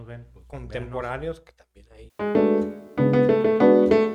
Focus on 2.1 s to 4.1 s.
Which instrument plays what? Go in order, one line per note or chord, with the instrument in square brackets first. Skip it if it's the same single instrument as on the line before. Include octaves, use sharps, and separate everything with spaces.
[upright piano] G#3
[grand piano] G#3 D4 F#4 B4 D5 [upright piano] A3
[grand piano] C#3 G#3 D4 [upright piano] B3
[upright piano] B3
A3
A3
[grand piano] G#3 D4 F#4 B4 D5 [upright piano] B3
[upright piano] A3